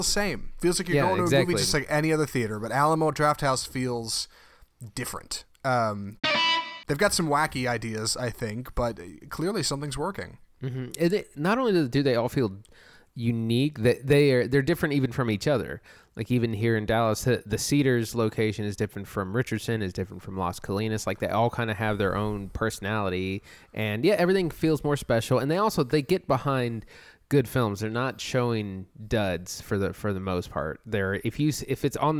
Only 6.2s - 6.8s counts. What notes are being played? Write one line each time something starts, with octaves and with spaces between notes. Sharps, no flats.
D#4
D5
E4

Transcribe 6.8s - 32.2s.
they've got some wacky ideas, I think, but clearly something's working. Mm-hmm. It, not only do they all feel unique that they are they're different even from each other. Like even here in dallas the, cedars location is different from richardson is different from las colinas. Like they all kind of have their own personality. And yeah everything feels more special. And they also they get behind good films. They're not showing duds for the for the most part. They're if you if it's on